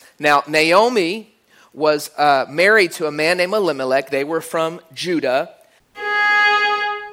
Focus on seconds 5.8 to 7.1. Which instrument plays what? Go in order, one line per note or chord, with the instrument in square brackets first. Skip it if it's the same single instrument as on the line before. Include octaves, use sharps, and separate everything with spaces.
[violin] G#4